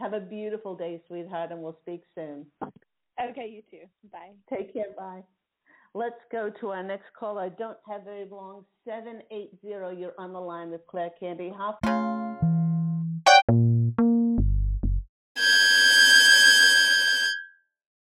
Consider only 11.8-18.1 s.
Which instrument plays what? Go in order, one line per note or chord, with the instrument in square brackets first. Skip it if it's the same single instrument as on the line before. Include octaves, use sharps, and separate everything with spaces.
[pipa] C#3 F4 [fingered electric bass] A3
[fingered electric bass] E3
[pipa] C#5 D5 F#5 [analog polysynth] G5
[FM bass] A#2
A#3
G1
F#1
[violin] G6 G#6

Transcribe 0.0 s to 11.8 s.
Have a beautiful day, sweetheart, and we'll speak soon. Okay, you too. Bye. Take care. Bye. Let's go to our next call. I don't have very long. 780, you're on the line with Claire Candy Hough.